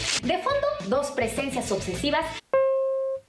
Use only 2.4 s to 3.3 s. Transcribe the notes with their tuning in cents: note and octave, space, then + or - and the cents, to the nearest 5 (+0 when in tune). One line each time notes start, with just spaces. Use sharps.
C5 +35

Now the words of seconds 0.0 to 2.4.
De fondo, dos presencias obsesivas